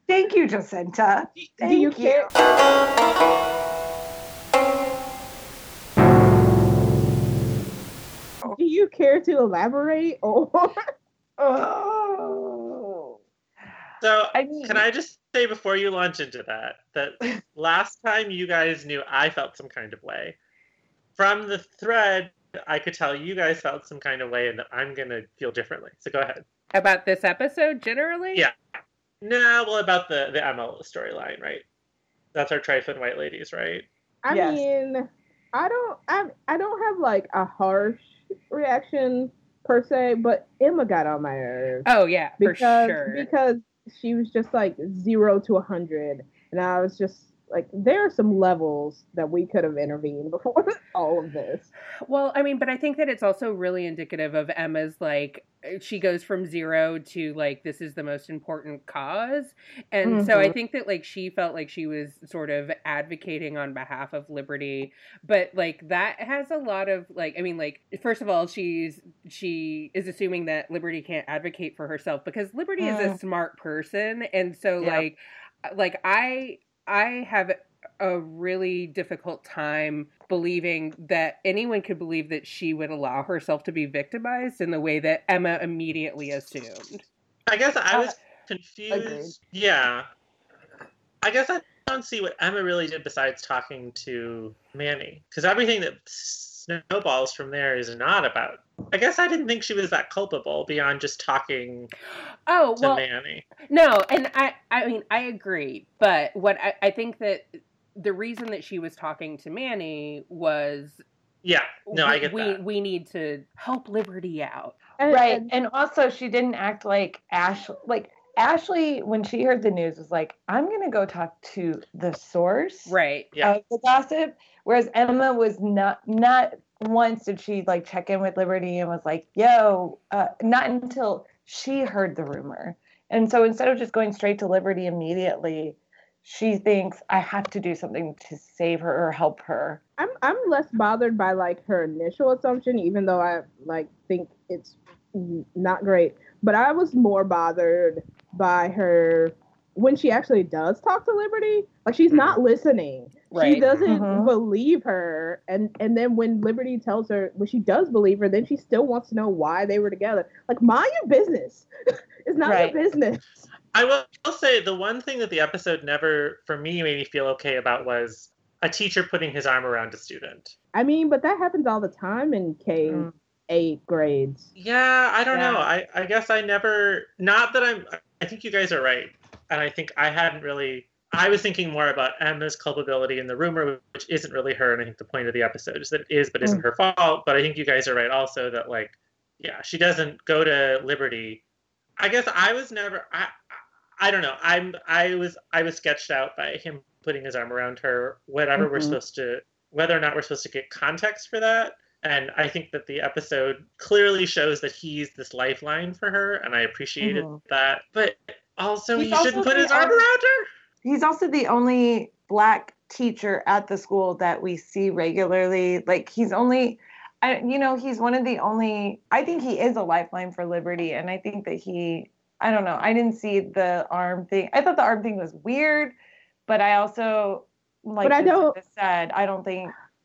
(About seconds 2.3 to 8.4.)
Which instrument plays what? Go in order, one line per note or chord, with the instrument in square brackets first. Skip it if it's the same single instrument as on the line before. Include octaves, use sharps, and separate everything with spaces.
[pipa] B2 D#3 E3 F#5
D3 G#3 C4 C#4
A#3 E4
E3 F#4
C4 C#4
[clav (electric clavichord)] C2 A2 D3 F3 F#4 E5